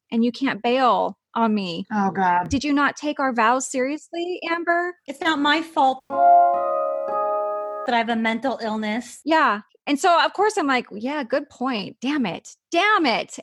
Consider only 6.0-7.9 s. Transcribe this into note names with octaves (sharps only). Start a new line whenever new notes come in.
C#4 F4 F5
D#5 E5
G#4 D#5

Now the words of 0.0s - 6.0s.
and you can't bail on me. Oh God. Did you not take our vows seriously, Amber? It's not my fault